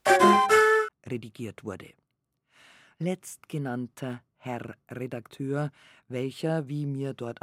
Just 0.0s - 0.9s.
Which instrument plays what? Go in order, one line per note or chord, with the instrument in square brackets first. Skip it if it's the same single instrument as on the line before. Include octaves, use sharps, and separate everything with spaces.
[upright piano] F#4 C#5 [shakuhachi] G5
[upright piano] G#3 F4 F#4 [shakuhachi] C6
[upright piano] G5
[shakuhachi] A4 [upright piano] E6 F#6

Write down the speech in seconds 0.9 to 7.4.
redigiert wurde. Letztgenannter Herr Redakteur, welcher, wie mir dort